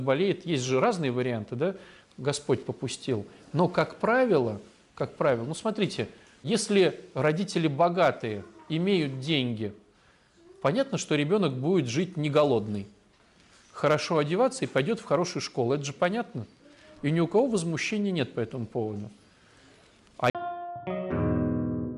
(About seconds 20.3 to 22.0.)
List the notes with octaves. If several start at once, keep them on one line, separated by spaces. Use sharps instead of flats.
F4
F#3 D#5
E2 G#2 B2